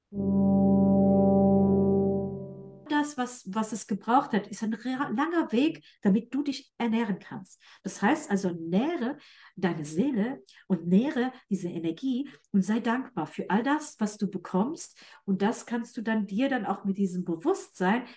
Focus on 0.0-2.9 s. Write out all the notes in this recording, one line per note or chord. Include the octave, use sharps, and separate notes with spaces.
F#1 G3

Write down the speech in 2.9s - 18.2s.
das, was, was es gebraucht hat, ist ein langer Weg, damit du dich ernähren kannst. Das heißt also, nähre deine Seele und nähre diese Energie und sei dankbar für all das, was du bekommst. Und das kannst du dann dir dann auch mit diesem Bewusstsein,